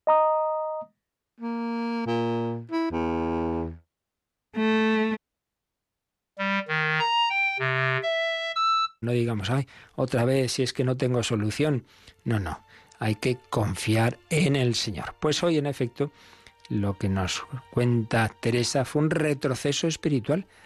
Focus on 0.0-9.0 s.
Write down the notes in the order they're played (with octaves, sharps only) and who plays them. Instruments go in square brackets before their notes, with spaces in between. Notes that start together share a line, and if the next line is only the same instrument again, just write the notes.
[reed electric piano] D#5 A#5 D#6
[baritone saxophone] A#3
A#2
E4
E2
[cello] A3
[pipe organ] G3
D#3
A#5
G5
C3
E5
E6